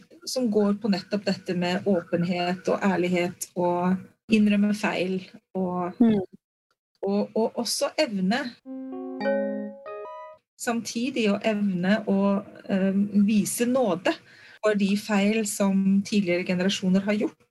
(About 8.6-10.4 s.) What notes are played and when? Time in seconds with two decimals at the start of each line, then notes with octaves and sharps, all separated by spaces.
8.65 C4
8.92 F#4
9.20 G#3 C#5 G#5 A#6
9.86 G#4 D#5 D#6
10.05 B5